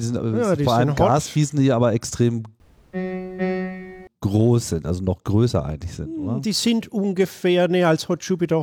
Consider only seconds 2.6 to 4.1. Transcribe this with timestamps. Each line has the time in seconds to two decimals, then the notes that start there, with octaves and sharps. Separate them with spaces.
2.93 F#3
3.38 F#3